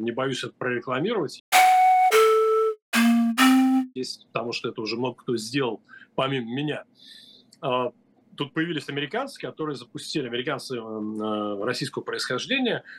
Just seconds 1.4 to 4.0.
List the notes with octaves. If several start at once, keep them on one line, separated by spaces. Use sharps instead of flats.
F#5
A4
A#3
C4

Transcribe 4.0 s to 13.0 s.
есть, потому что это уже много кто сделал помимо меня. А, тут появились американцы, которые запустили, американцы э, российского происхождения,